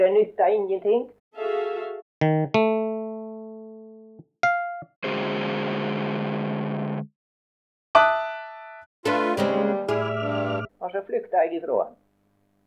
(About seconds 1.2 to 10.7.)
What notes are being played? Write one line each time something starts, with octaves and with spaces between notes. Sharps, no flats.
F#4 G#4 A4 E5 F5
D#3
A3
F5
D3 G#3 C#4 F#4 G#4 C5
E5 A5 D6 D#6 F#6
A3 D4 F4 A4 B4
D#2 C#3 G3 G#3 C4
A2 E4 G#4 D5 E5 F6
G2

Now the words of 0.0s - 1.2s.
Det nytta ingenting.